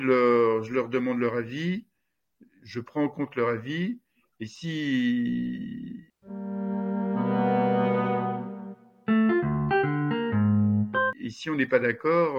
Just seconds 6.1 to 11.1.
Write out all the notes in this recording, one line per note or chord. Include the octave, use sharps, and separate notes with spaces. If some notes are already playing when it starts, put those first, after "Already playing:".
G3 A#3
B2 B3
A3
F4
D2
G4
D3
A#3
G#2
C5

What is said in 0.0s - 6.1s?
leur, je leur demande leur avis, je prends en compte leur avis, et si,